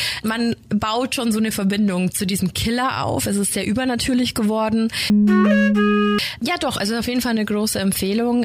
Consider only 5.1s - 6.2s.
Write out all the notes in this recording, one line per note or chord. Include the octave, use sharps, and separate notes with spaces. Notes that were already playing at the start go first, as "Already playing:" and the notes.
Already playing: G#3
F#4
D#5
C#5
G#4